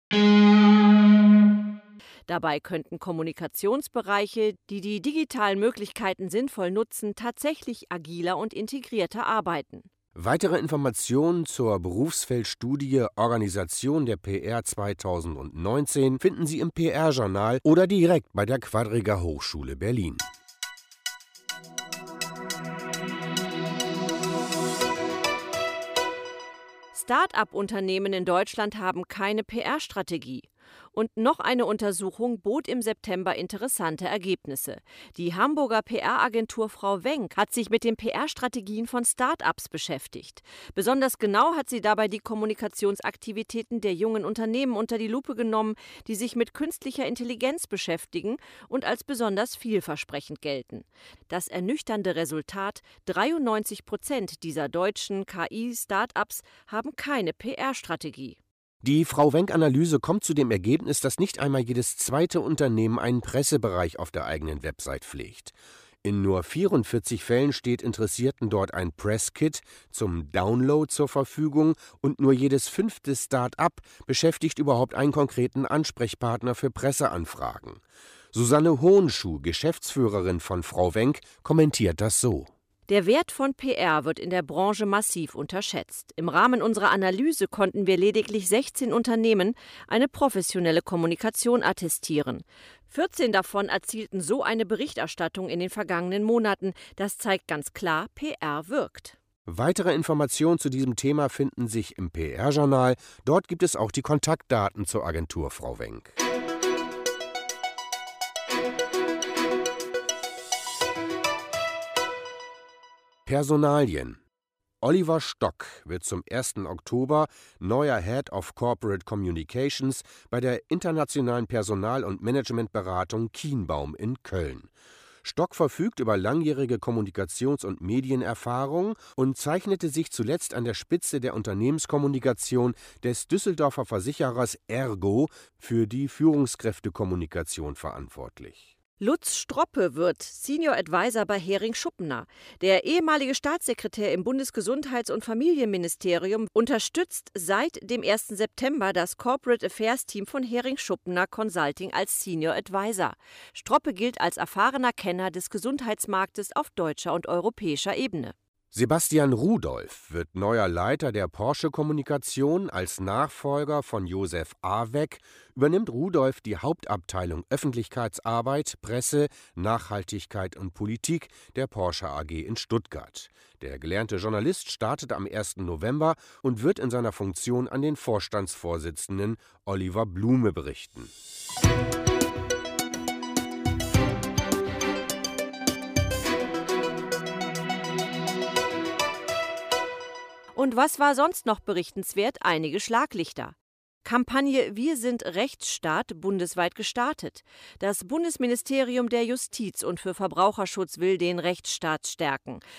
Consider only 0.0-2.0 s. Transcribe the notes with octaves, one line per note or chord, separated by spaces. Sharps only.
G#3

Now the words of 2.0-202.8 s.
Dabei könnten Kommunikationsbereiche, die die digitalen Möglichkeiten sinnvoll nutzen, tatsächlich agiler und integrierter arbeiten. Weitere Informationen zur Berufsfeldstudie Organisation der PR 2019 finden Sie im PR-Journal oder direkt bei der Quadriga Hochschule Berlin. Start-up-Unternehmen in Deutschland haben keine PR-Strategie. Und noch eine Untersuchung bot im September interessante Ergebnisse. Die Hamburger PR-Agentur Frau Wenk hat sich mit den PR-Strategien von Start-ups beschäftigt. Besonders genau hat sie dabei die Kommunikationsaktivitäten der jungen Unternehmen unter die Lupe genommen, die sich mit künstlicher Intelligenz beschäftigen und als besonders vielversprechend gelten. Das ernüchternde Resultat: 93 Prozent dieser deutschen KI-Start-ups haben keine PR-Strategie. Die Frau Wenk-Analyse kommt zu dem Ergebnis, dass nicht einmal jedes zweite Unternehmen einen Pressebereich auf der eigenen Website pflegt. In nur 44 Fällen steht Interessierten dort ein Presskit zum Download zur Verfügung und nur jedes fünfte Start-up beschäftigt überhaupt einen konkreten Ansprechpartner für Presseanfragen. Susanne Hohenschuh, Geschäftsführerin von Frau Wenk, kommentiert das so. Der Wert von PR wird in der Branche massiv unterschätzt. Im Rahmen unserer Analyse konnten wir lediglich 16 Unternehmen eine professionelle Kommunikation attestieren. 14 davon erzielten so eine Berichterstattung in den vergangenen Monaten. Das zeigt ganz klar, PR wirkt. Weitere Informationen zu diesem Thema finden sich im PR-Journal. Dort gibt es auch die Kontaktdaten zur Agentur Frau Wenk. Personalien Oliver Stock wird zum 1. Oktober neuer Head of Corporate Communications bei der internationalen Personal- und Managementberatung Kienbaum in Köln. Stock verfügt über langjährige Kommunikations- und Medienerfahrung und zeichnete sich zuletzt an der Spitze der Unternehmenskommunikation des Düsseldorfer Versicherers Ergo für die Führungskräftekommunikation verantwortlich. Lutz Stroppe wird Senior Advisor bei Hering Schuppener. Der ehemalige Staatssekretär im Bundesgesundheits- und Familienministerium unterstützt seit dem 1. September das Corporate Affairs Team von Hering Schuppener Consulting als Senior Advisor. Stroppe gilt als erfahrener Kenner des Gesundheitsmarktes auf deutscher und europäischer Ebene. Sebastian Rudolph wird neuer Leiter der Porsche-Kommunikation. Als Nachfolger von Josef Aweg übernimmt Rudolph die Hauptabteilung Öffentlichkeitsarbeit, Presse, Nachhaltigkeit und Politik der Porsche AG in Stuttgart. Der gelernte Journalist startet am 1. November und wird in seiner Funktion an den Vorstandsvorsitzenden Oliver Blume berichten. Und was war sonst noch berichtenswert? Einige Schlaglichter. Kampagne Wir sind Rechtsstaat bundesweit gestartet. Das Bundesministerium der Justiz und für Verbraucherschutz will den Rechtsstaat stärken.